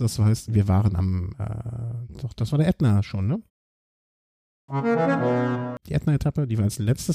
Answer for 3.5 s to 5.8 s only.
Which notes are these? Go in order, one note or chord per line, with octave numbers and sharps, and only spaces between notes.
C#3
A#3
E3
C#4
B2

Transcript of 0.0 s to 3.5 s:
Das heißt, wir waren am, äh, doch, das war der Ätna schon, ne?